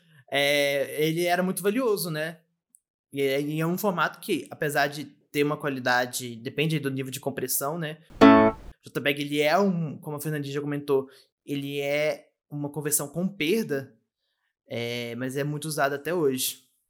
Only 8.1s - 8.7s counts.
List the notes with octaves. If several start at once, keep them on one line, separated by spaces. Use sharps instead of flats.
A2 A3 C#4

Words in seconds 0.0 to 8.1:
é, ele era muito valioso, né? E é, e é um formato que, apesar de ter uma qualidade, depende do nível de compressão, né?